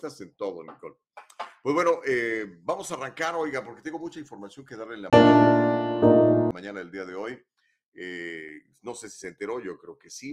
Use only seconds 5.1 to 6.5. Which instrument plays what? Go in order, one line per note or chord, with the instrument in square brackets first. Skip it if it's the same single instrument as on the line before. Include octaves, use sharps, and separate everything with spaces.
[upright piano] A#2 A3 D#4 A#4 D5 [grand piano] D4
[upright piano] A#2 A3 D#4 A#4 D5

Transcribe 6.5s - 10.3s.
mañana del día de hoy. Eh, no sé si se enteró, yo creo que sí.